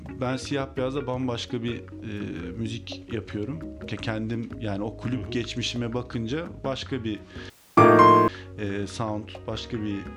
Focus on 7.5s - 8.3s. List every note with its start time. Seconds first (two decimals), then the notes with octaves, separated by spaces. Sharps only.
7.77 A2 F3 A#3 D#4 D6
7.99 C6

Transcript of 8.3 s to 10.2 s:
e, sound başka bir